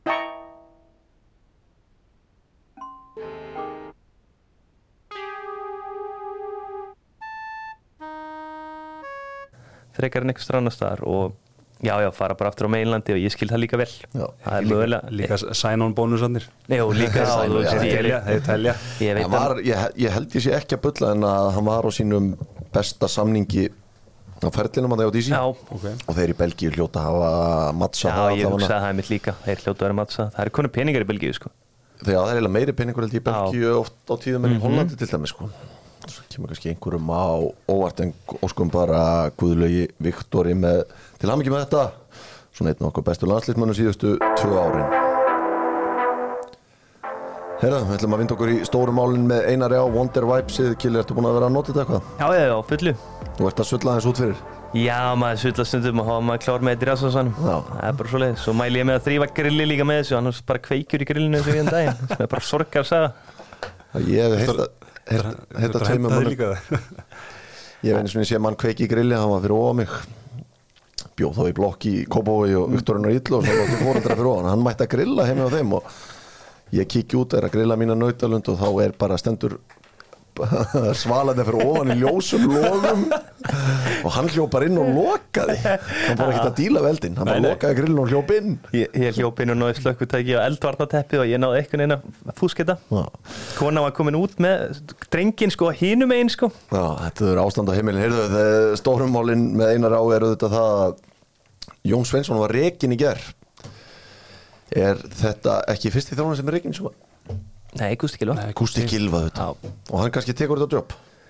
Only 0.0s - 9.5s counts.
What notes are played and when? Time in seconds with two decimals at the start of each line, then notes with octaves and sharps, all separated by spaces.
0.06 E4 D#5 G5 A5 A#5 C#6
2.77 C#4 C6
3.17 D#2 C3 G#3 A4
3.55 D#4 G#4 A#4 G5 D6
5.11 G4 G#4
7.21 A5
8.00 D#4
9.02 C#5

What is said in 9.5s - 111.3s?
frekar en eitthvað strannar staðar og já, já, fara bara aftur á meginlandi og ég skil það líka vel. Já. það er mögulega Líka sign-on bónusarnir Nei, og líka Já, já, ég- held ég sé ekki að bulla en að hann var á sínum besta samningi á ferlinum að það á DC Já, Ok. og þeir í Belgíu hljóta að hafa mattsa já ég hugsaði það mitt líka. Þeir hljótu að vera mattsa Það eru konu peningar í Belgíu sko. Þegar það er eiginlega meiri peningur held ég í Belgíu oft á tíðum en í Mhm. Hollandi til dæmis sko svo kemur kannski einhverjum á óvart en óskum bara Guðlaugi Viktori með til hamingi með þetta svona einn okkur bestu landslýtmönnum síðustu tvö árin. Herra, við ætlum að vinda okkur í stóru málin með Einari á Wonder Vibesið, Kili, ertu búin að vera að nota þetta eitthvað? Já, já, já, fullu. Þú ert að sulla aðeins út fyrir. Já, maður sulla stundum og hafa maður klár með þetta í rasvarsanum Já. Það er bara svo leið Svo mæli ég með að þrýfa grilli líka með þessu Annars bara kveikjur í grillinu þessu í enn daginn. Sem er bara sorgar að segja. Ég hef heilt að tveimur mannum líka Ég hef einu svona sé mann kveiki í grilli, hann var fyrir ofan mig. Bjóð þá í blokk í Kópói og Viktorinn og Ítlu og svo látti fóreldra fyrir ofan. Hann mætti að grilla heimi á þeim og ég kikki út er að grilla mína nautalund og þá er bara stendur svalandi fyrir ofan í ljósum logum. Og hann hljópar inn og lokaði. Hann bara ekkert að díla veldin hann bara lokaði grillin og hljóp inn. Ég, ég hljóp inn og náði slökkutæki á eldvarnateppi og ég náði eitthvað að fúsketa. Já. Kona var komin út með drengin sko hinum einn sko. Já, þetta er ástand á heimilin Heyrðu, stórumálin með einar á er auðvitað það að Jón Sveinsson var rekin í ger Er þetta ekki fyrsti þjóðan sem er rekin svo? Nei, gústi kilva Gústi Gilva þetta Og hann kannski tekur þetta jobb?